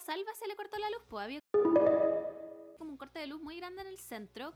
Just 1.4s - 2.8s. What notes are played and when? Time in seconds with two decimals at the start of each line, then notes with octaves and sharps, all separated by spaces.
1.54 G#4
1.65 E4
1.76 D5
1.87 D#5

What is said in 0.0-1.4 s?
a Salva se le cortó la luz, pues había